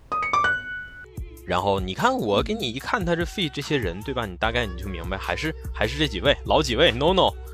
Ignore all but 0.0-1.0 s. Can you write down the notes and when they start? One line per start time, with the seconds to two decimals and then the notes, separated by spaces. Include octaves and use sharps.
0.12 D#6
0.23 C#7
0.33 D6
0.44 F#6